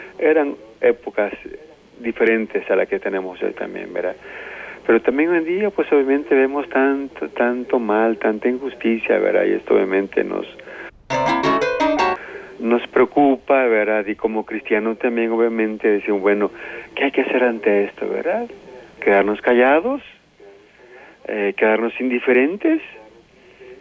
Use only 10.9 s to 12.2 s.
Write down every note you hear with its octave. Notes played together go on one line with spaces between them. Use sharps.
C3 B3 C5 D5
A#3 C4 E4
G#3 A3 C#4 E4 F#4
B4 C5
D4 D#4 G#4 D#5
G#2 A#3 F#4 G4 C#5 A5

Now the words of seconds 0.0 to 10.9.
eran épocas diferentes a las que tenemos hoy también, ¿verdad? Pero también hoy en día, pues obviamente vemos tanto, tanto mal, tanta injusticia, ¿verdad? Y esto obviamente nos,